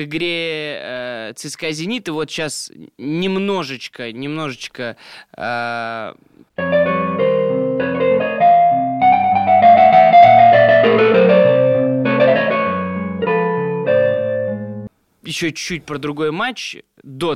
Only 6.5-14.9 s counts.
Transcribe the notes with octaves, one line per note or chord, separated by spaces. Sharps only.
F2 C#5
D5
G3 B4 C#5
D#3 A#4 C5
C3
F2 B4 C#5
C#5
A#4 C5
A3
C#5 D#5
E3 D#5 F5
C3
G2 F#5
G5
F#5
G2 G5
E5 F#5
A3 D#5 F5
E5 F#5
E3 E5 F#5
F5
A#2 E5 F#5
D#5 F5
A#2 D5 E5
D5 E5
A3 G#4 A#4
A4 B4
F#3 A#4 C5
C5 D5
C3
C3
A3 B4 C#5
C5 D5
E5
E3 C#5 D#5
B4 C#5
F#2
G#3
A#4
F3 A4 B4
C#3
A2 C5 D5
A2
G#3